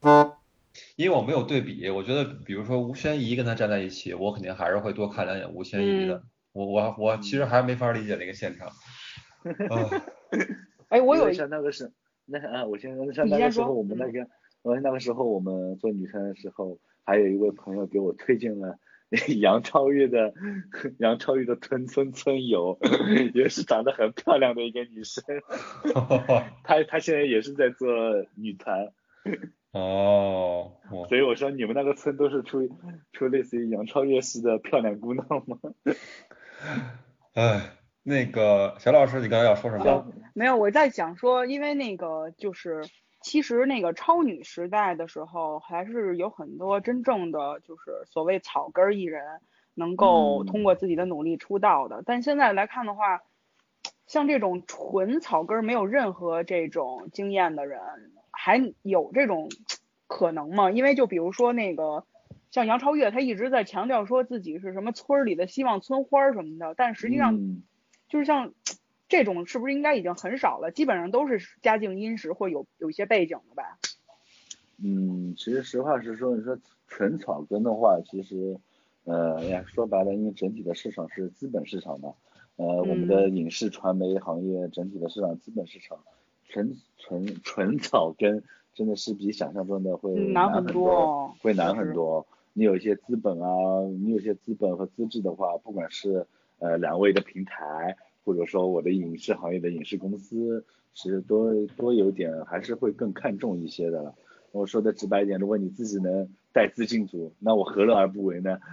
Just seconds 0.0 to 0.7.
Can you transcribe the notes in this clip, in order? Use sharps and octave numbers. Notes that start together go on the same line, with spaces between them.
D3 D4